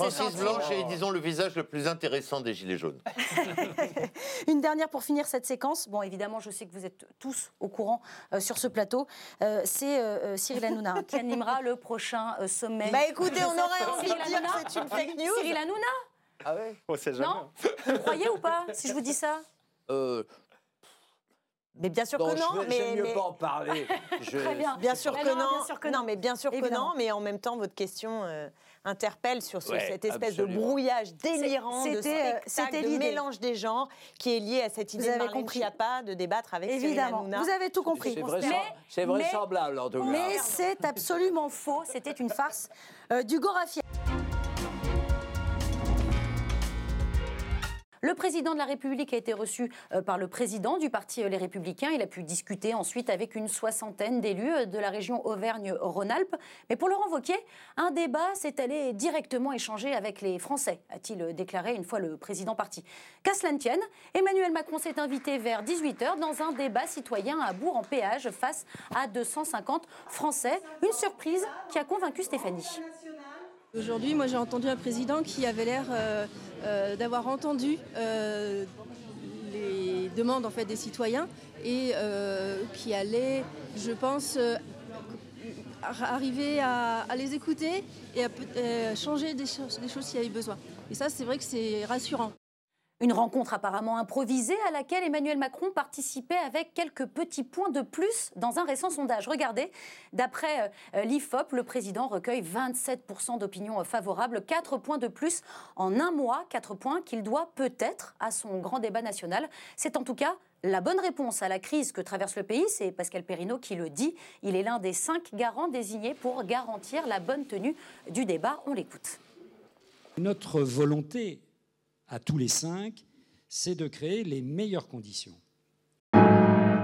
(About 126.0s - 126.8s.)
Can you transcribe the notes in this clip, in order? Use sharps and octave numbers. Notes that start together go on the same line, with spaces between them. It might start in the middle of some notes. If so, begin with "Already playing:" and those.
A1 G#2 F#3 A3 G#5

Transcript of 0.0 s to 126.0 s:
Francis Blanche est, disons, le visage le plus intéressant des gilets jaunes. Une dernière pour finir cette séquence. Bon, évidemment, je sais que vous êtes tous au courant euh, sur ce plateau. Euh, c'est Cyril Hanouna qui animera le prochain sommet... Bah, écoutez, on aurait envie de dire que c'est une fake news. Cyril Hanouna Ah ouais On sait jamais. Non Vous croyez ou pas, si je vous dis ça euh... Mais bien sûr que non. mais J'aime mieux pas en parler. Très bien. Bien sûr que non. Bien sûr que non. Mais bien sûr que non. Mais en même temps, votre question euh, interpelle sur cette espèce de brouillage délirant, de spectacle, de mélange des genres qui est lié à cette idée de compris. pas de débattre avec Évidemment. Vous avez tout compris. C'est vraisemblable, en tout cas. Mais c'est absolument faux. C'était une farce euh, du Gorafi. Le président de la République a été reçu par le président du parti Les Républicains. Il a pu discuter ensuite avec une soixantaine d'élus de la région Auvergne-Rhône-Alpes. Mais pour Laurent Wauquiez, un débat s'est allé directement échanger avec les Français, a-t-il déclaré une fois le président parti. Qu'à cela ne tienne, Emmanuel Macron s'est invité vers 18h dans un débat citoyen à Bourg en péage face à 250 Français. Une surprise qui a convaincu Stéphanie. Aujourd'hui, moi j'ai entendu un président qui avait l'air euh, euh, d'avoir entendu euh, les demandes en fait des citoyens et qui allait, je pense, arriver à, les écouter et à changer des choses, des choses s'il y avait besoin. Et ça, c'est vrai que c'est rassurant. Une rencontre apparemment improvisée à laquelle Emmanuel Macron participait avec quelques petits points de plus dans un récent sondage. Regardez, d'après euh, l'IFOP, le président recueille 27% d'opinions favorables, 4 points de plus en un mois, 4 points qu'il doit peut-être à son grand débat national. C'est en tout cas la bonne réponse à la crise que traverse le pays, c'est Pascal Perrineau qui le dit. Il est l'un des cinq garants désignés pour garantir la bonne tenue du débat. On l'écoute. Notre volonté à tous les cinq, c'est de créer les meilleures conditions